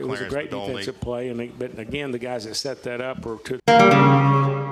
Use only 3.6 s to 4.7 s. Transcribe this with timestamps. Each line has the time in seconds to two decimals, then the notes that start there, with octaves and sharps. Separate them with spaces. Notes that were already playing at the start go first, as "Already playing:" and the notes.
3.68 A#3
3.79 G3
3.91 C#3